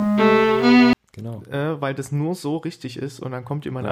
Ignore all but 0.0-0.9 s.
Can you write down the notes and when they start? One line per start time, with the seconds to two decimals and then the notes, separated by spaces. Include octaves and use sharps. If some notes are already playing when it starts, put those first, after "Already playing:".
Already playing: G#3
0.16 C3 A3
0.46 C3
0.61 B3
0.75 C3